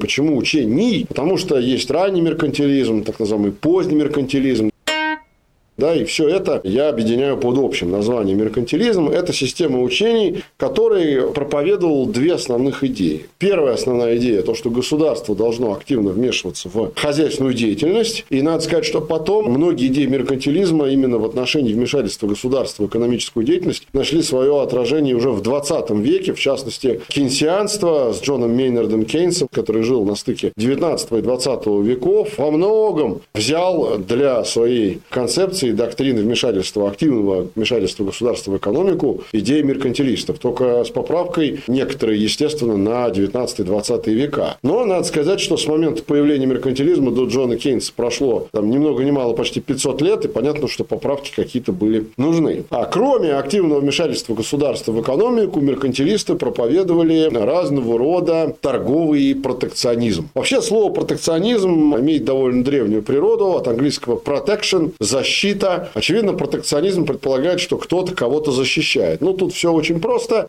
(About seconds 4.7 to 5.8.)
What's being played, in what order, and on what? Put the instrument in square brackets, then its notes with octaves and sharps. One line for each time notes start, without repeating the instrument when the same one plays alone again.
[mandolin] D#4